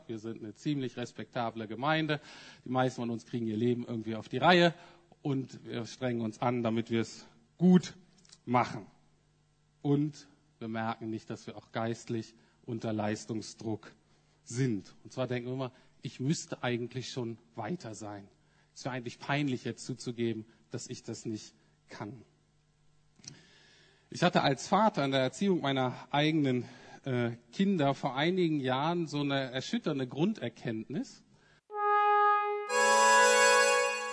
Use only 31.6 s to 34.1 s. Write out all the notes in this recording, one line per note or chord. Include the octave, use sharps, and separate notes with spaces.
G#4
A3 B4 C#5 G#5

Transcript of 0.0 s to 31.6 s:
Wir sind eine ziemlich respektable Gemeinde. Die meisten von uns kriegen ihr Leben irgendwie auf die Reihe und wir strengen uns an, damit wir es gut machen. Und wir merken nicht, dass wir auch geistlich unter Leistungsdruck sind. Und zwar denken wir immer, ich müsste eigentlich schon weiter sein. Es wäre eigentlich peinlich, jetzt zuzugeben, dass ich das nicht kann. Ich hatte als Vater in der Erziehung meiner eigenen äh, Kinder vor einigen Jahren so eine erschütternde Grunderkenntnis.